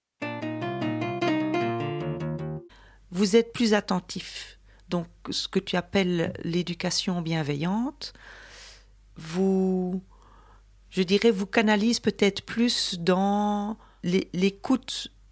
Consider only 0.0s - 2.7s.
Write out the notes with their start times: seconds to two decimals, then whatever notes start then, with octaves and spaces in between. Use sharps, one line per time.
0.22 A#2 D4
0.42 A#2 D#4
0.61 C2 F4
0.81 A#2 D#4
1.01 C2 F4
1.21 C2 F4
1.27 D#4
1.40 C2
1.54 F4
1.61 A#2
1.80 D3
2.00 D#2
2.20 D#2
2.39 D#2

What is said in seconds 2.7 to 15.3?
vous êtes plus attentifs. Donc, ce que tu appelles l'éducation bienveillante, vous je dirais, vous canalise peut-être plus dans l'écoute,